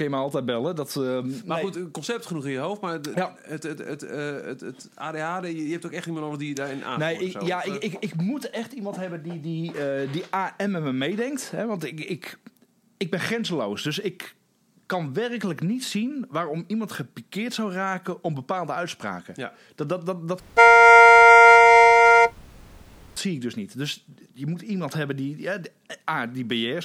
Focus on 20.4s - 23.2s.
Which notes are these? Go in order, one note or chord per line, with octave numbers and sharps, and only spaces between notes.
A#4 F5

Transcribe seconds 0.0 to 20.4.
je me altijd bellen. Dat, Maar nee. goed, concept genoeg in je hoofd. Maar de- Ja. het, het, het, het, het ADHD, je hebt ook echt iemand nodig die daarin aan. Nee, ik, ja, ik, ik, ik moet echt iemand hebben die, die, die AM met me meedenkt. Hè? Want ik, ik, ik ben grenzeloos. Dus ik kan werkelijk niet zien waarom iemand gepikeerd zou raken om bepaalde uitspraken. Ja. Dat, dat, dat, dat